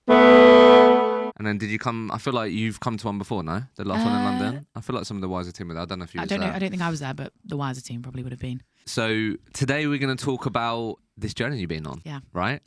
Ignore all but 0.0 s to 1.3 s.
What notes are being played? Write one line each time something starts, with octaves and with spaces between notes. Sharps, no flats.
A3 B3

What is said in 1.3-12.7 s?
And then did you come? I feel like you've come to one before, no? The last one in Uh, London. I feel like some of the wiser team were there. I don't know if you. I don't know. there. I don't think I was there, but the wiser team probably would have been. So today we're going to talk about this journey you've been on. Yeah. Right.